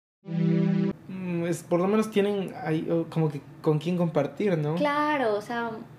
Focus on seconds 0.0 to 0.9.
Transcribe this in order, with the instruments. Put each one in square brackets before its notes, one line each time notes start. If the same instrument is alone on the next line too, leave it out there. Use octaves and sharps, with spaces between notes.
[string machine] E3 G3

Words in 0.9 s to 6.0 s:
mm, es, por lo menos tienen ahí, como que con quién compartir, ¿no? Claro, o sea,